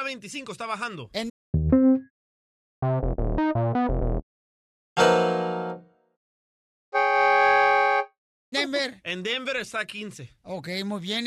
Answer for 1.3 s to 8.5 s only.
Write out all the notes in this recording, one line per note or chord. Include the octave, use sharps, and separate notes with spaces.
D#2
C4
C3
F1
D#1
D#4
A#2
B3
F1
E1
F3 F#3 A#3 D#4 B4 E5
G#4 C#5 G5